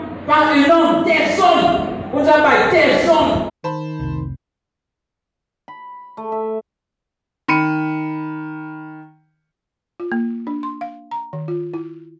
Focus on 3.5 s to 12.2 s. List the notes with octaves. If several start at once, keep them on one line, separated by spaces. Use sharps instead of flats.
D#3 C5 A5 B5
F1 C2
B5
A3
E5
D#3 B5 C#7 D#7
F4
A#3
D4
C6
F5
A#5
D#3
F4
E4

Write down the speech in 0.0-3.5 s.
pas un homme, des zones. Bon Dieu des zones.